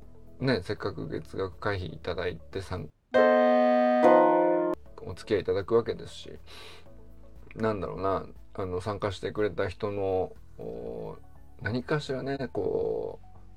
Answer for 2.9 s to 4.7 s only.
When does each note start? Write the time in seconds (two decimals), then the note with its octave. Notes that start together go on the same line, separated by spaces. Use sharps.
3.14 B3 A4 C5 D#5
4.03 D#3 F3 B4